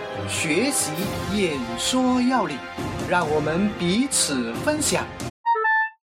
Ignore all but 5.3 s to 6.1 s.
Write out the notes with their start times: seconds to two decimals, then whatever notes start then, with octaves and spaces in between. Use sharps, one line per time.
5.46 A#5
5.55 A4
5.64 A5